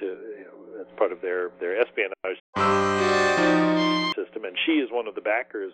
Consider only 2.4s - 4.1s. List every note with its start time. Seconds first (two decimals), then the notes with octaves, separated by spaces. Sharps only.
2.56 G2 G4 C5 D#5 G5 E6
2.95 F#4 D5
3.37 F3 D#4
3.77 C6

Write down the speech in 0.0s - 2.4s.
you know, as part of their their espionage